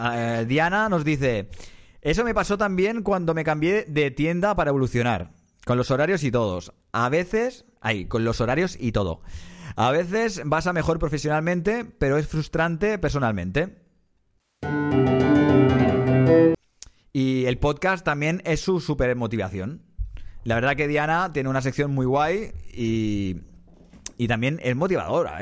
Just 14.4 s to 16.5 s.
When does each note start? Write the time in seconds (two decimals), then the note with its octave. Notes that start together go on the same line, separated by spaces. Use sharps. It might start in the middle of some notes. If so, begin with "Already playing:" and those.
14.63 D3
14.91 C3
15.06 C3
15.20 D3
15.35 D3
15.49 C3
15.69 C3
15.79 B2
15.88 C3
16.07 C3
16.26 E3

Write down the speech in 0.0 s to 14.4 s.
Diana nos dice, eso me pasó también cuando me cambié de tienda para evolucionar, con los horarios y todos. A veces, ay, con los horarios y todo. A veces vas a mejor profesionalmente, pero es frustrante personalmente.